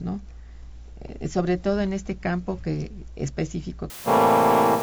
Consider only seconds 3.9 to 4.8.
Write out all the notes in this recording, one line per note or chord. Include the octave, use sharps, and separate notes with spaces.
A2 C3 E3 G3 A3 A#3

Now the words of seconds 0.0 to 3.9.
¿no? Eh, sobre todo en este campo que específico